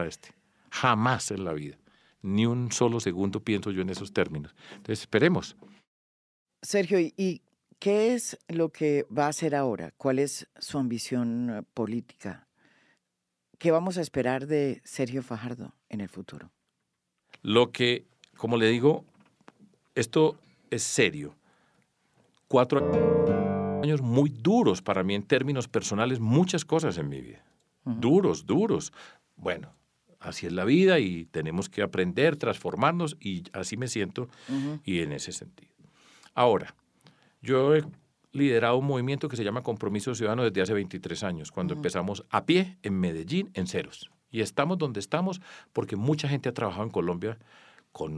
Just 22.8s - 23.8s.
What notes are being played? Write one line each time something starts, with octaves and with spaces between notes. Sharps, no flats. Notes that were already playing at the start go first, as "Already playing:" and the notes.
Already playing: F2 D3
A#3
G2 D3